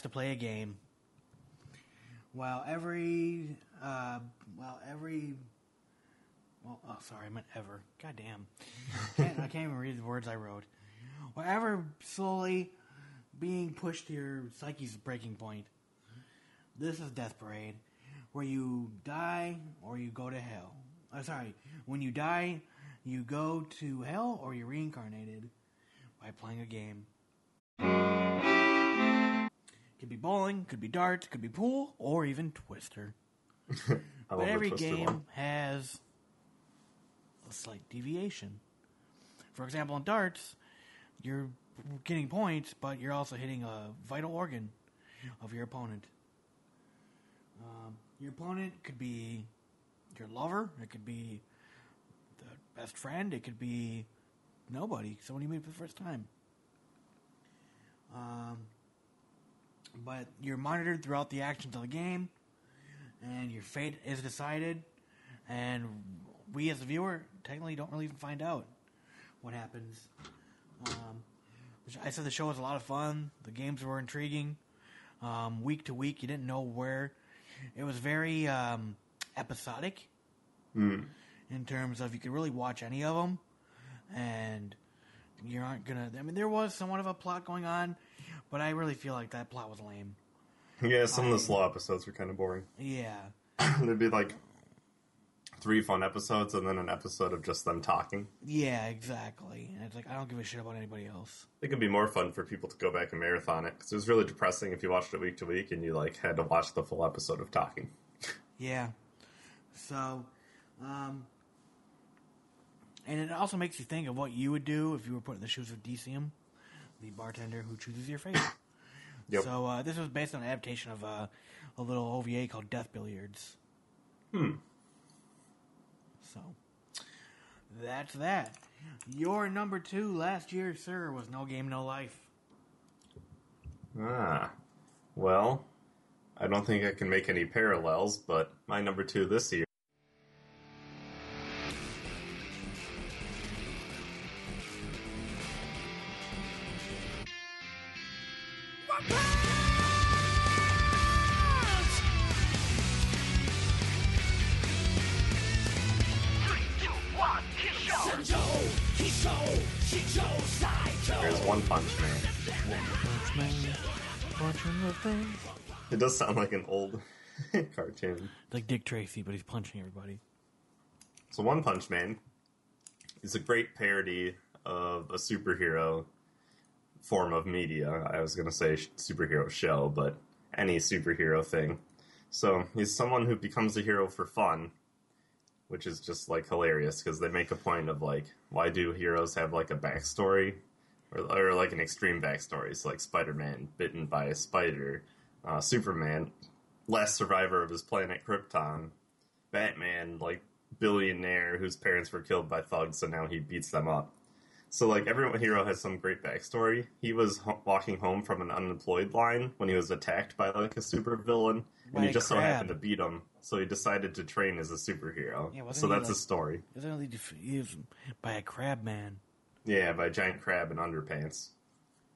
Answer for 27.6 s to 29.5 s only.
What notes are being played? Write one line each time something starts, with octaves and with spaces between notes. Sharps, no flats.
F#2 G#3
C#4 E4 G4
A3 C4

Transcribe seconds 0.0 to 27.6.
to play a game. While every, uh, well, every, well, oh, sorry, I meant ever. God damn. Can't, I can't even read the words I wrote. While ever slowly being pushed to your psyche's breaking point. This is Death Parade, where you die or you go to hell. Uh, sorry, when you die, you go to hell or you're reincarnated by playing a game.